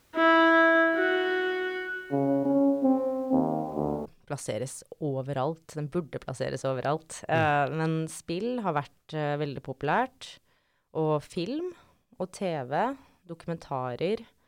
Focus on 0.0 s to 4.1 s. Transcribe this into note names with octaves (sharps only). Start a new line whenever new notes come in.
E4
F#4
C#3
C#4
C4
D#2
D2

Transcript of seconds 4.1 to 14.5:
Kan plasseres overalt. Den burde plasseres overalt. Mm. Uh, men spill har vært uh, veldig populært og film og TV, dokumentarer.